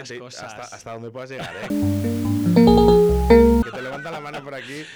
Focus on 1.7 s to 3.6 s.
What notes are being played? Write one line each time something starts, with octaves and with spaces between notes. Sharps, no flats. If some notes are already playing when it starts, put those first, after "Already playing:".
Already playing: G#3 D4
G2
A#3
G#2
F3
A#3 A#4
A#1 G#4
G#4
F3 G#4
C2
G#3 A#3 A#4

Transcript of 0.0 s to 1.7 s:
hasta, hasta donde puedas llegar, ¿eh?